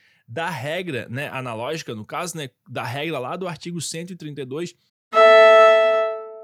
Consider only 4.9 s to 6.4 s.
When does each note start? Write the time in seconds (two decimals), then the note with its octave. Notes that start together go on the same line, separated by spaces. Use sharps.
5.14 A4 E5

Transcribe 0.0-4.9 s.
Da regra né, analógica, no caso, né, da regra lá do artigo 132